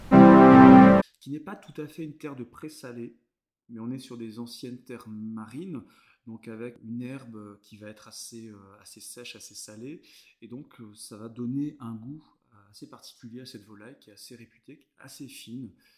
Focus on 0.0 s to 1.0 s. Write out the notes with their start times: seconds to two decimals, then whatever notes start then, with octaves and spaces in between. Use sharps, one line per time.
0.11 C3 E3 G3 C4
0.48 A2 G3 C4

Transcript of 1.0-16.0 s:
qui n'est pas tout à fait une terre de présalé, mais on est sur des anciennes terres marines, donc avec une herbe qui va être assez, euh, assez sèche, assez salée, et donc ça va donner un goût assez particulier à cette volaille qui est assez réputée, assez fine.